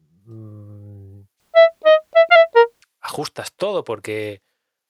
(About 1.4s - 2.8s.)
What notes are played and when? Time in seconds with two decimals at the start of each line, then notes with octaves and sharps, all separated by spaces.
1.56 E5
1.85 D#5
2.16 E5
2.31 F5
2.36 E5
2.56 A#4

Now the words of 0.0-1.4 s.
mm,